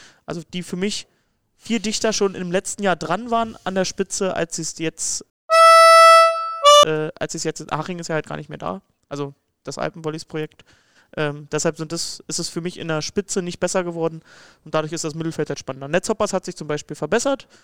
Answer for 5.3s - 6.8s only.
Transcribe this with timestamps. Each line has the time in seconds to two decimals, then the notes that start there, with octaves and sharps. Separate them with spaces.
5.52 E5
6.65 D5